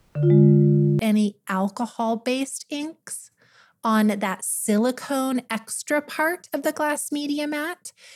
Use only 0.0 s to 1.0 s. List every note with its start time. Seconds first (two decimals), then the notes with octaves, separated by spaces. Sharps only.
0.15 D3
0.23 F4
0.30 G#3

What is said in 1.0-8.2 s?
any alcohol based inks on that silicone extra part of the glass media mat,